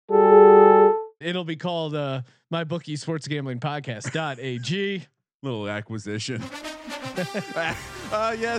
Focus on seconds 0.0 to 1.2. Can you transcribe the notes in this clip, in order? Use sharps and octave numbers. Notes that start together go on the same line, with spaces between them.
G3 F#4 G#4 A4